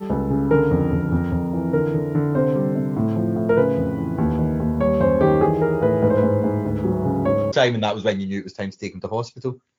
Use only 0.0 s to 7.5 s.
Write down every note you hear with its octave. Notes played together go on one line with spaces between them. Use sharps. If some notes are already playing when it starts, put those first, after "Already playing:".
Already playing: G3 A4
C#2
C#3
D3 A#4
F2
F2
F2
F2
E3
D3 A#4
D3
D3
C3 C5
G3
C3
A2
F3
A2
A#4
C#3 B4
F2
E3
D#2
D#3
D#2
G3 C#5
F#2 C5
D#3 G4
E3 G#4
E3 A#4
A2 B4
G#2 B4
C5
B4
G#2
G#2
D2
F#3
C#3
G#2 C#5